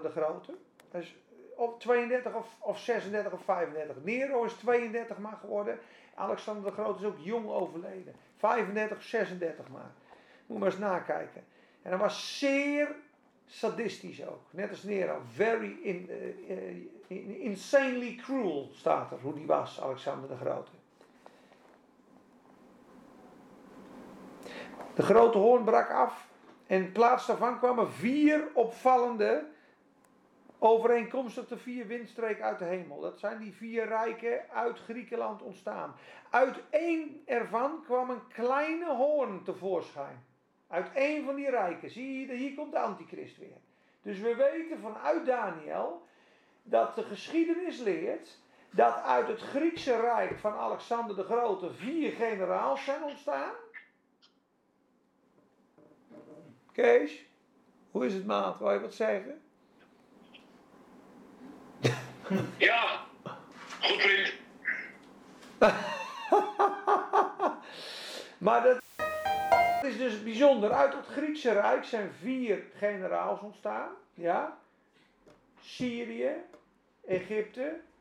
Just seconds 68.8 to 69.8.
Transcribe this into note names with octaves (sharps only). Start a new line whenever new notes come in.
D#5
G5
F5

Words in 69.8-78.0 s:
is dus bijzonder. Uit het Griekse Rijk zijn vier generaals ontstaan. Ja? Syrië, Egypte,